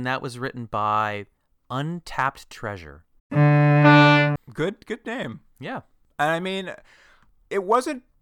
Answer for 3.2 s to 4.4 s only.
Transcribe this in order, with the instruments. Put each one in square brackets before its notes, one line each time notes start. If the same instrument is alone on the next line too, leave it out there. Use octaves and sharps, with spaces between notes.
[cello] D3
[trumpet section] D4